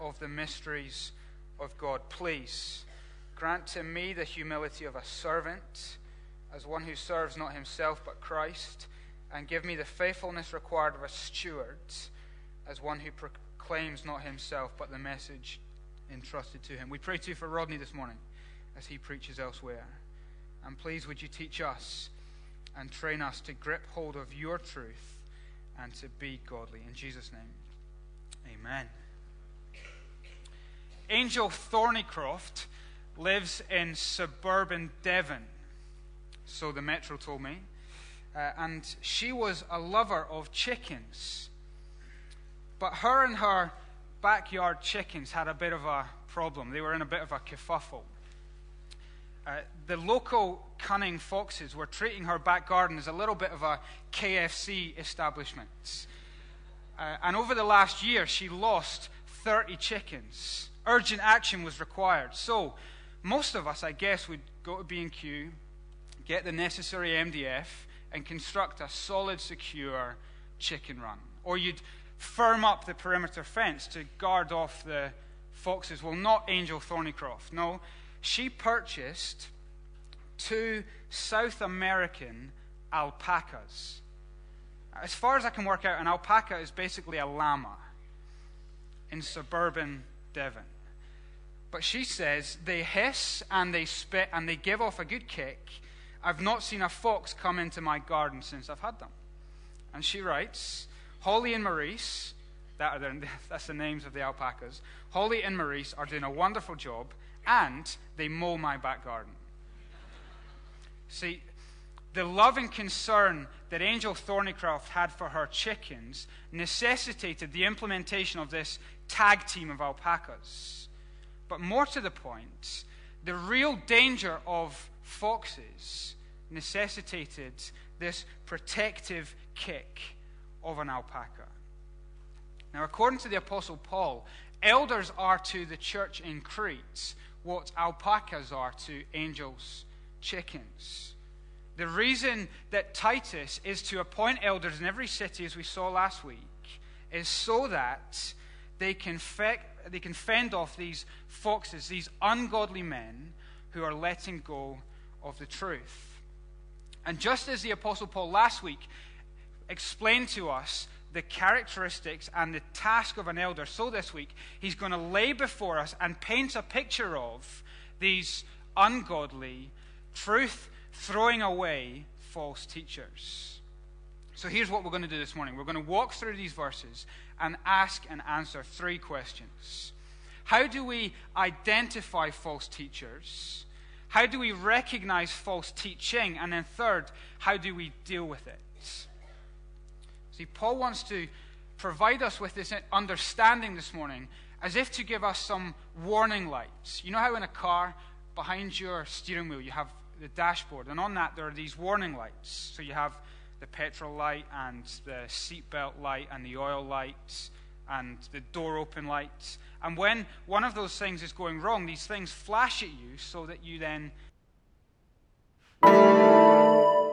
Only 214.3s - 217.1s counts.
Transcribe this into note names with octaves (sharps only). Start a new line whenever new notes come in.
D#3 E3 G3 A3 D5 B5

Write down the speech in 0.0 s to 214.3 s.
of the mysteries of God. Please grant to me the humility of a servant, as one who serves not himself but Christ, and give me the faithfulness required of a steward, as one who proclaims not himself but the message entrusted to him. We pray to you for Rodney this morning as he preaches elsewhere. And please, would you teach us and train us to grip hold of your truth and to be godly. In Jesus' name, amen. Angel Thornycroft lives in suburban Devon, so the Metro told me. Uh, and she was a lover of chickens. But her and her backyard chickens had a bit of a problem. They were in a bit of a kerfuffle. Uh, the local cunning foxes were treating her back garden as a little bit of a KFC establishment. Uh, and over the last year, she lost 30 chickens. Urgent action was required. So, most of us, I guess, would go to B&Q, get the necessary MDF, and construct a solid, secure chicken run. Or you'd firm up the perimeter fence to guard off the foxes. Well, not Angel Thornycroft. No, she purchased two South American alpacas. As far as I can work out, an alpaca is basically a llama in suburban Devon. But she says they hiss and they spit and they give off a good kick. I've not seen a fox come into my garden since I've had them. And she writes Holly and Maurice, that the, that's the names of the alpacas, Holly and Maurice are doing a wonderful job and they mow my back garden. See, the love and concern that Angel Thornycroft had for her chickens necessitated the implementation of this tag team of alpacas. But more to the point, the real danger of foxes necessitated this protective kick of an alpaca. Now, according to the Apostle Paul, elders are to the church in Crete what alpacas are to angels' chickens. The reason that Titus is to appoint elders in every city, as we saw last week, is so that they can, fe- they can fend off these foxes, these ungodly men who are letting go of the truth. And just as the Apostle Paul last week explained to us the characteristics and the task of an elder. So this week, he's going to lay before us and paint a picture of these ungodly, truth throwing away false teachers. So here's what we're going to do this morning we're going to walk through these verses and ask and answer three questions. How do we identify false teachers? How do we recognize false teaching? And then, third, how do we deal with it? See, Paul wants to provide us with this understanding this morning as if to give us some warning lights. You know how in a car, behind your steering wheel, you have the dashboard, and on that there are these warning lights. So you have the petrol light and the seatbelt light and the oil lights and the door open lights. And when one of those things is going wrong, these things flash at you so that you then